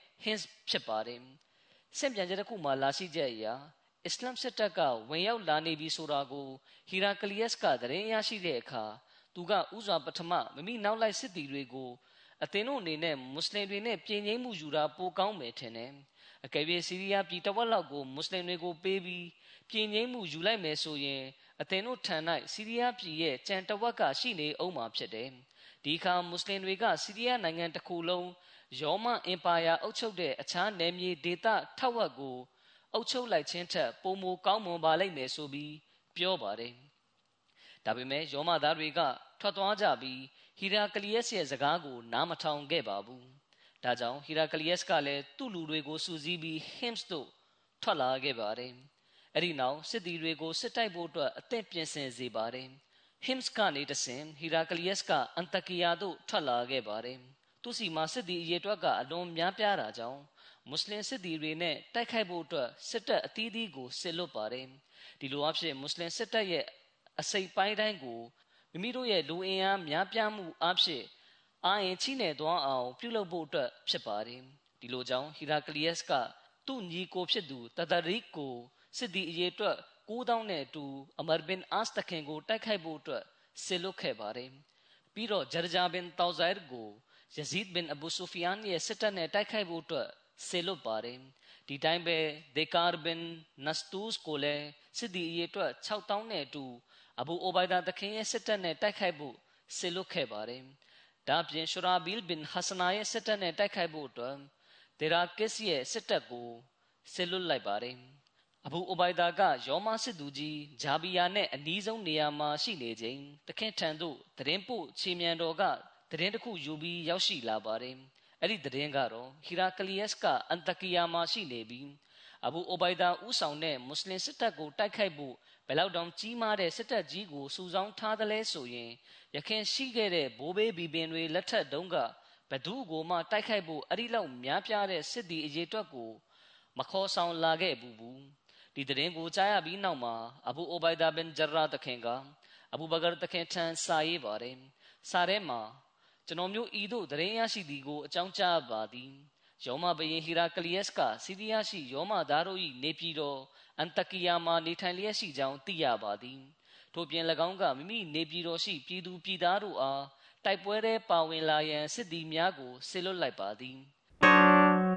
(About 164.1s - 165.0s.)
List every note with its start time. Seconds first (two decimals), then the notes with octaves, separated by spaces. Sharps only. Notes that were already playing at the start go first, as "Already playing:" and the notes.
164.23 F#3 D4 C5 C#5 D#5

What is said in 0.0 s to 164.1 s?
ဟင်းစ်ဖြစ်ပါတယ်စင်ပြန်ချက်တစ်ခုမှလာရှိချက်အရာအစ္စလာမ်စစ်တပ်ကဝင်ရောက်လာနေပြီဆိုတာကိုဟီရာကလီယက်စ်ကသတင်းရရှိတဲ့အခါသူကဥစွာပထမမမိနောက်လိုက်စစ်တီတွေကိုအသင်တို့အနေနဲ့မွတ်စလင်တွေနဲ့ပြည်ငိမ့်မှုယူတာပိုကောင်းမယ်ထင်တယ်။အကယ်၍စီးရီးယားပြည်တဝက်လောက်ကိုမွတ်စလင်တွေကိုပေးပြီးပြည်ငိမ့်မှုယူလိုက်မယ်ဆိုရင်အသင်တို့ထံ၌စီးရီးယားပြည်ရဲ့ကြံတဝက်ကရှိနေအောင်မှာဖြစ်တယ်။ဒီအခါမွတ်စလင်တွေကစီးရီးယားနိုင်ငံတစ်ခုလုံးယောမအင်ပါယာအုပ်ချုပ်တဲ့အခြားနယ်မြေဒေသထက်ဝက်ကိုအုပ်ချုပ်လိုက်ခြင်းထက်ပိုမိုကောင်းမွန်ပါလိမ့်မယ်ဆိုပြီးပြောပါတယ်။ဒါပေမဲ့ယောမသားတွေကထွက်သွားကြပြီးဟီရာကလီယက်စ်ရဲ့စကားကို နားမထောင်ခဲ့ပါဘူး။ဒါကြောင့်ဟီရာကလီယက်စ်ကလည်းသူ့လူတွေကိုစူးစီးပြီးဟင်းစ်တို့ထွက်လာခဲ့ပါတယ်။အဲ့ဒီနောက်စစ်သည်တွေကိုစစ်တိုက်ဖို့အတွက်အသင့်ပြင်ဆင်စေပါတယ်။ဟင်းစ်ကနေတဆင်ဟီရာကလီယက်စ်ကအန်တကီယာတို့ထွက်လာခဲ့ပါတယ်။သူစီမှာစစ်သည်အရေးအတွက်ကအလွန်များပြားတာကြောင့်မွတ်စလင်စစ်သည်တွေနဲ့တိုက်ခိုက်ဖို့အတွက်စစ်တပ်အသီးသီးကိုစစ်လွတ်ပါတယ်။ဒီလိုအဖြစ်မွတ်စလင်စစ်တပ်ရဲ့အစိပ်ပိုင်းတိုင်းကိုမိမိတို့ရဲ့လူအင်အားများပြားမှုအဖြစ်အာရင်ချိနေသွားအောင် ပြုလုပ်ဖို့အတွက်ဖြစ်ပါတယ်ဒီလိုကြောင့်ဟီရာကလီယက်စ်ကသူ့ညီကိုဖြစ်သူတဒရိကိုစစ်သည်အရေးအတွက် 9000နဲ့အတူ အမရ်ဘင်အာစ်တခင်ကိုတိုက်ခိုက်ဖို့အတွက်ဆေလွတ်ခဲ့ပါတယ်ပြီးတော့ဂျာဂျာဘင်တောဇိုင်ကိုယဇီဒ်ဘင်အဘူဆူဖီယန်ရဲ့စစ်တပ်နဲ့တိုက်ခိုက်ဖို့အတွက်ဆေလွတ်ပါတယ်ဒီတိုင်းပဲဒေကာဘင်နစတူးစ်ကိုလည်း စစ်သည်အရေးအတွက်6000နဲ့အတူ အဘူအိုဘိုင်ဒါတခင်ရဲ့စစ်တပ်နဲ့တိုက်ခိုက်ဖို့ဆေလွတ်ခဲ့ပါတယ်။ဒါပြင်ရှူရာဘီလ်ဘင်ဟဆနာရဲ့စစ်တပ်နဲ့တိုက်ခိုက်ဖို့အတွက်ဒေရာကစ်ရဲ့စစ်တပ်ကိုဆေလွတ်လိုက်ပါတယ်။အဘူအိုဘိုင်ဒါကယောမစစ်သူကြီးဂျာဘီယာနဲ့အနီးဆုံးနေရာမှာရှိနေချိန်တခင်ထံသို့သတင်းပို့ချီမြန်တော်ကသတင်းတစ်ခုယူပြီးရောက်ရှိလာပါတယ်။အဲ့ဒီသတင်းကတော့ဟီရာကလီယက်စ်ကအန်တကီယာမှာရှိနေပြီးအဘူအိုဘိုင်ဒါဦးဆောင်တဲ့မွတ်စလင်စစ်တပ်ကိုတိုက်ခိုက်ဖို့ဘယ်လောက်တောင်ကြီးမားတဲ့စစ်တပ်ကြီးကိုစုဆောင်းထားသလဲဆိုရင်ရခင်ရှိခဲ့တဲ့ဘိုးဘေးဘီပင်တွေလက်ထက်တုန်းကဘသူကိုမှတိုက်ခိုက်ဖို့အရိလောက်များပြားတဲ့စစ်တီအရေးအတွက်ကိုမခေါ်ဆောင်လာခဲ့ဘူးဘူးဒီတရင်ကိုကြားရပြီးနောက်မှာအဘူအိုဘိုင်ဒါဘင်ဂျရာတခင်ကအဘူဘဂရတခင်ထံစာရေးပါတယ်စာထဲမှာကျွန်တော်မျိုးဤသို့တရင်ရရှိသည်ကိုအကြောင်းကြားပါသည်ယောမဘယင်ဟီရာကလီယက်စ်ကစီးရီးယားရှိယောမသားတို့၏နေပြည်တော်အန်တကီယာမှာနေထိုင်လျက်ရှိကြောင်းသိရပါသည်ထို့ပြင်၎င်းကမိမိနေပြည်တော်ရှိပြည်သူပြည်သားတို့အားတိုက်ပွဲထဲပါဝင်လာရန်စစ်သည်များကိုဆေလွတ်လိုက်ပါသည်